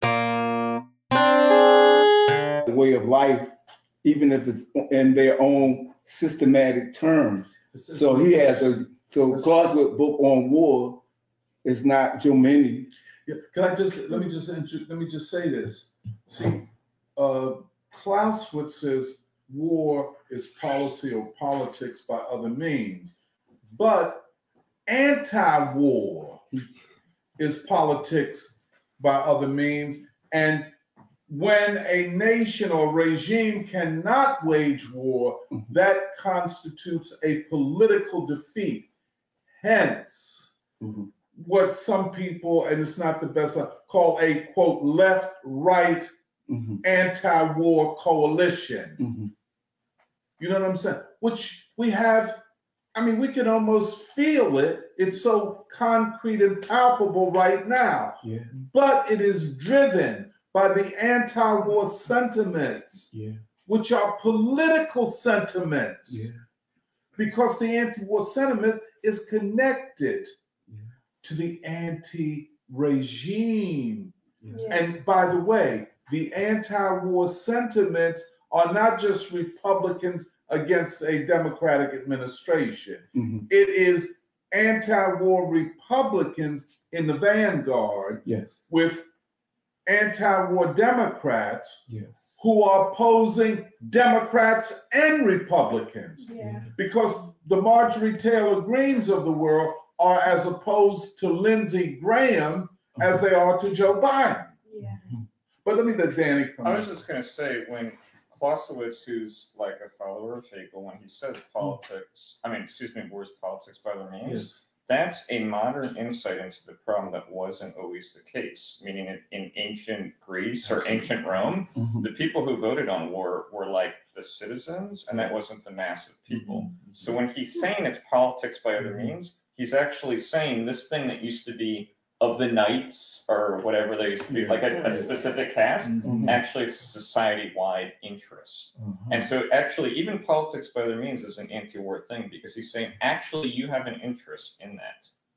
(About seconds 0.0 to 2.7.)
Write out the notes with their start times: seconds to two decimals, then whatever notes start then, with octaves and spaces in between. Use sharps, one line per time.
0.02 A#2 A#3
1.11 C4 D4
1.50 G#4
2.28 D3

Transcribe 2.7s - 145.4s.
way of life, even if it's in their own systematic terms. So he has a so Clausewitz book on war is not Jomini. Yeah, can I just, let me just, intro- let me just say this. See, uh, Clausewitz says war is policy or politics by other means, but anti-war is politics by other means. And when a nation or regime cannot wage war, that constitutes a political defeat. Hence, Mhm. What some people, and it's not the best, call a quote left right Mhm. anti-war coalition. Mhm. You know what I'm saying? Which we have, I mean, we can almost feel it. It's so concrete and palpable right now. Yeah. But it is driven by the anti-war sentiments, Yeah. which are political sentiments. Yeah. Because the anti-war sentiment is connected. To the anti-regime Yeah. and by the way, the anti-war sentiments are not just Republicans against a Democratic administration. Mhm. It is anti-war Republicans in the vanguard Yes. with anti-war Democrats Yes. who are opposing Democrats and Republicans Yeah. because the Marjorie Taylor Greens of the world are as opposed to Lindsey Graham as they are to Joe Biden. Yeah. But let me let Danny come. I was in. just gonna say, when Clausewitz, who's like a follower of Hegel, when he says politics, I mean, excuse me, war is politics by the means, Yes. that's a modern insight into the problem that wasn't always the case. Meaning in, in ancient Greece or ancient Rome, Mhm. the people who voted on war were like the citizens, and that wasn't the mass of people. So when he's saying it's politics by other means, he's actually saying this thing that used to be of the knights or whatever they used to be, like a, a specific caste, Mm-hmm. Mhm. actually it's a society-wide interest. Mhm. And so actually even politics by other means is an anti-war thing because he's saying actually you have an interest in that.